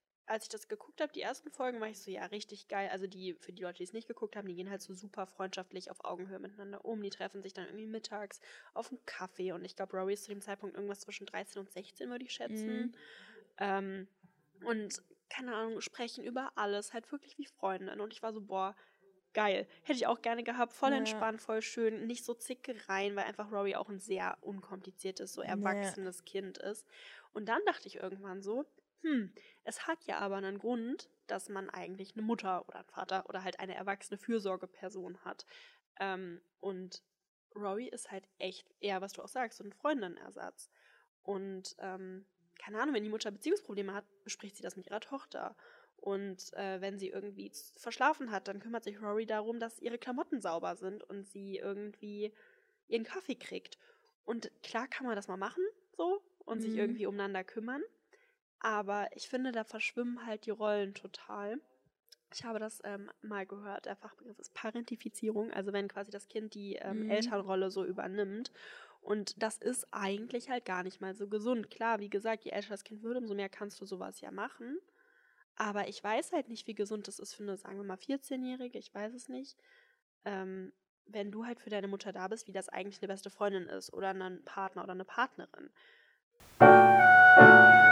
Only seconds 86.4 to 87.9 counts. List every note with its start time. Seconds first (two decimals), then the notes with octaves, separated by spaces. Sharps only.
86.61 A#2 A3 D4 F#4 G5
86.99 F#5
87.37 A#2 A3 D4 F#4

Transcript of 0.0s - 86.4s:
als ich das geguckt habe, die ersten Folgen, war ich so, ja, richtig geil. Also die, für die Leute, die es nicht geguckt haben, die gehen halt so super freundschaftlich auf Augenhöhe miteinander um. Die treffen sich dann irgendwie mittags auf einen Kaffee und ich glaube, Rory ist zu dem Zeitpunkt irgendwas zwischen 13 und 16, würde ich schätzen. Mhm. Ähm, und keine Ahnung, sprechen über alles, halt wirklich wie Freundinnen. Und ich war so, boah, geil. Hätte ich auch gerne gehabt. Voll ja. entspannt, voll schön. Nicht so zickereien, weil einfach Rory auch ein sehr unkompliziertes, so erwachsenes ja. Kind ist. Und dann dachte ich irgendwann so, hm, es hat ja aber einen Grund, dass man eigentlich eine Mutter oder einen Vater oder halt eine erwachsene Fürsorgeperson hat. Ähm, und Rory ist halt echt eher, was du auch sagst, so ein Freundinnenersatz. Und ähm, keine Ahnung, wenn die Mutter Beziehungsprobleme hat, bespricht sie das mit ihrer Tochter. Und äh, wenn sie irgendwie verschlafen hat, dann kümmert sich Rory darum, dass ihre Klamotten sauber sind und sie irgendwie ihren Kaffee kriegt. Und klar kann man das mal machen, so, und mhm. sich irgendwie umeinander kümmern. Aber ich finde, da verschwimmen halt die Rollen total. Ich habe das ähm, mal gehört, der Fachbegriff ist Parentifizierung, also wenn quasi das Kind die ähm, mhm. Elternrolle so übernimmt. Und das ist eigentlich halt gar nicht mal so gesund. Klar, wie gesagt, je älter das Kind wird, umso mehr kannst du sowas ja machen. Aber ich weiß halt nicht, wie gesund das ist für eine, sagen wir mal, 14-Jährige, ich weiß es nicht. Ähm, wenn du halt für deine Mutter da bist, wie das eigentlich eine beste Freundin ist oder ein Partner oder eine Partnerin.